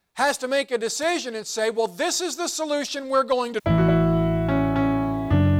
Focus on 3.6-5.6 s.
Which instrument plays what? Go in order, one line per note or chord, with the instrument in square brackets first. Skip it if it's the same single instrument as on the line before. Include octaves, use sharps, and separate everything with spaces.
[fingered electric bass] A1 A2 E3 [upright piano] E4
[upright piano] F#4
E4
C#4
C#4
[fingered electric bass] F#2 C#3 F#3 [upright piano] D4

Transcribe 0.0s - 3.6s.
has to make a decision and say, Well, this is the solution we're going to